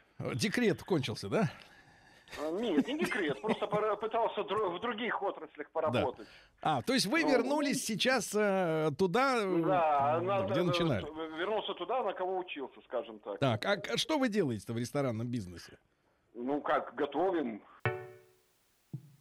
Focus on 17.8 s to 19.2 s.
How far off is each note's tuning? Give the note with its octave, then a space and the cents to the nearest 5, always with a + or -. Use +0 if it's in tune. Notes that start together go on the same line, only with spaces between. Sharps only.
F#4 +0 A4 +0 D5 +0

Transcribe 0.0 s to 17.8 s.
Э, Декрет кончился, да? А, Нет, не декрет, просто пытался в других отраслях поработать. А, то есть вы Ну, вернулись сейчас э, туда, э, Да, надо- где начинали? вернулся туда, на кого учился, скажем так. Так, а что вы делаете в ресторанном бизнесе? Ну как, готовим,